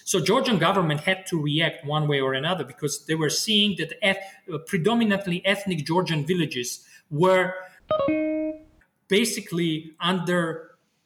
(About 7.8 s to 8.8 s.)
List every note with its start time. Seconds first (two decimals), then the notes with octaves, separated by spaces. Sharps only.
7.91 D#5
7.99 C#5
8.08 D#4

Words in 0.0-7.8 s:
So Georgian government had to react one way or another because they were seeing that eth- uh, predominantly ethnic Georgian villages were